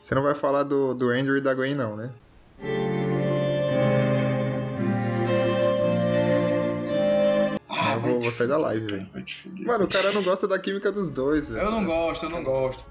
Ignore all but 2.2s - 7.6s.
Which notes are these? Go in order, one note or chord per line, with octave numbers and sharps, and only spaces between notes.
C#3 F#3 A3 D4 F4 G4 A4
C5 D5
C3 D#3 G#3
A#2 G3 C4 F4
C5 D5
A#2 F3 A#3 D4 F4 C5 D5
D#3 G#3 C4 C5 D5